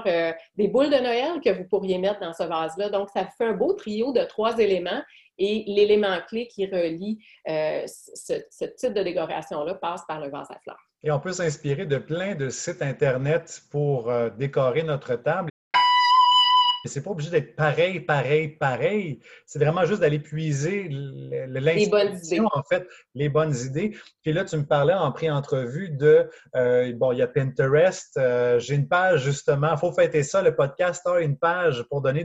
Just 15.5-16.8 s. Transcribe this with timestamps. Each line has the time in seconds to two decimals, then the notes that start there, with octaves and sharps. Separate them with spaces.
15.75 B5